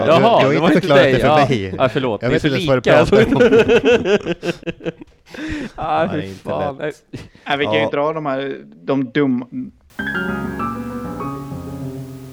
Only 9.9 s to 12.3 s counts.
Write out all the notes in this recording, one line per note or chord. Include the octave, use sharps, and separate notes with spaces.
C#2 G6
G#6
F#3 F6 G6
C#2 D#6 F6
C#2
A#2 D6 E6
B3
B3
A#1
C#3 C#6 D#6
C#3
F2
C#3
C3
C3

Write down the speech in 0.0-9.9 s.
Du- Jaha, du har det inte var inte förklarat dig. det för ja. mig. Ja, förlåt. Jag vet så inte ens vad du alltså. Ah, Nej, fy inte fan. lätt. Nej, vi kan ju dra de här, de dum,